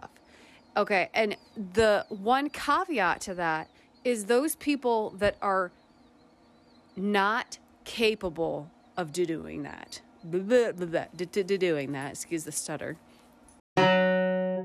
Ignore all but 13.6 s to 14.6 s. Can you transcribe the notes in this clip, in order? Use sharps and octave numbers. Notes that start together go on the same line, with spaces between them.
F#3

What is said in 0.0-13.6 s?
of. Okay. And the one caveat to that is those people that are not capable of doing that, doing that, excuse the stutter,